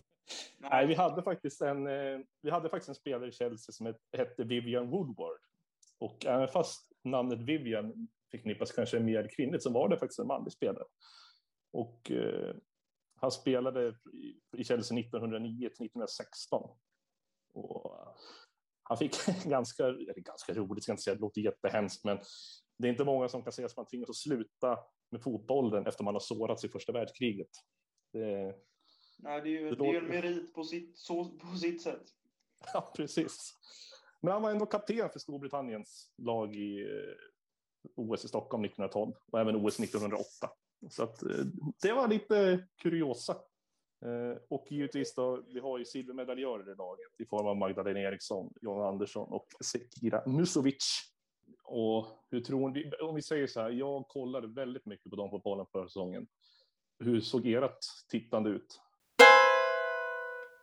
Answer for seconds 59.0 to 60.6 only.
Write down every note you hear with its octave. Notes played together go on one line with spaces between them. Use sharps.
B4 C5 E5 G#5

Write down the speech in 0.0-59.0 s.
Nej, vi hade faktiskt en, eh, vi hade faktiskt en spelare i Chelsea som het- hette Vivian Woodward. Och även fast namnet Vivian förknippas kanske mer kvinnligt så var det faktiskt en manlig spelare. Och eh, han spelade i, Chelsea 1909 till 1916. Och eh, han fick ganska, eller ganska roligt, ska jag inte säga, det låter jättehemskt, men det är inte många som kan säga att man tvingas att sluta med fotbollen efter man har sårats i första världskriget. Det, Nej, det är ju Det ju en låter- merit på sitt, så, på sitt sätt. Ja, precis. Men han var ändå kapten för Storbritanniens lag i eh, OS i Stockholm 1912 och även OS 1908. Så att, eh, det var lite kuriosa. Eh, och givetvis då, vi har ju silvermedaljörer i laget i form av Magdalena Eriksson, John Andersson och Sekira Musovic. Och hur tror ni, om vi säger så här, jag kollade väldigt mycket på dem på förra säsongen. Hur såg ert tittande ut?